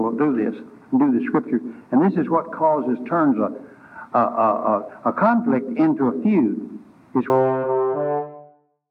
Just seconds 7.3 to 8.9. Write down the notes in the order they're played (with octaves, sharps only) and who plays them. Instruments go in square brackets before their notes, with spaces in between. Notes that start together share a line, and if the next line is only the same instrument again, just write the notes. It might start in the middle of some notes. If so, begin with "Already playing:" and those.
Already playing: [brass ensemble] C3
C3
D3